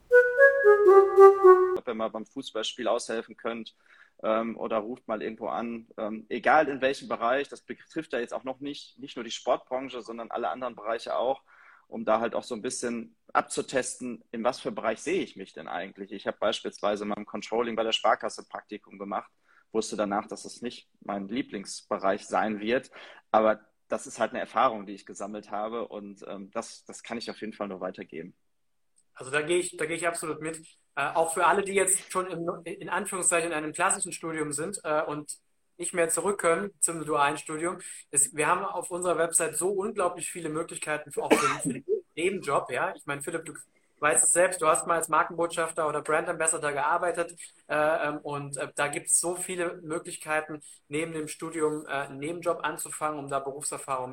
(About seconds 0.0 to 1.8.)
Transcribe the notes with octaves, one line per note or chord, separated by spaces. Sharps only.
B4
C#5
G#4
F#4
G4
G4
F#4